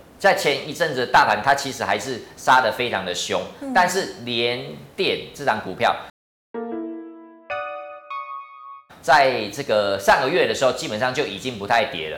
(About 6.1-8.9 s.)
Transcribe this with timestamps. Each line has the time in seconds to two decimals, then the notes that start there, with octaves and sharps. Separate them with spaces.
6.54 A#3 A4
6.72 E4
7.50 D5 F#5 D#6 D#7
8.10 C#6 D#6